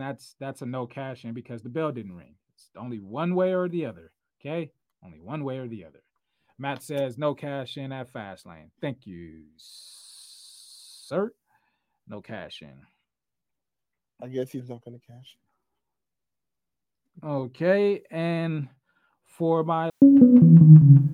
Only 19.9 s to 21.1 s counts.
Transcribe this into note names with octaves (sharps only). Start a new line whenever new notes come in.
C#4
B3
E3
D#3
C#3